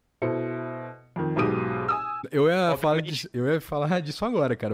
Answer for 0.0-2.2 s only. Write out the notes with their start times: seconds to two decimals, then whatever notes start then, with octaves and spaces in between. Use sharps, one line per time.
0.22 B2 E4 A4 C5 C#7
1.16 F2 D#3
1.36 B1 G#2 B2 G4 D#6 D#7
1.88 G#5 D#6 E6